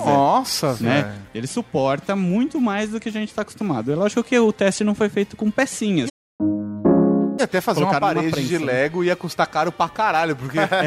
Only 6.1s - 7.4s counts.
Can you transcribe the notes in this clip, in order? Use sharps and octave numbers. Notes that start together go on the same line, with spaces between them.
G#2
F3 G#3 C#4 F4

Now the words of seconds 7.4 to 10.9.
E até fazer uma Colocaram parede de? Lego ia custar caro pra caralho, porque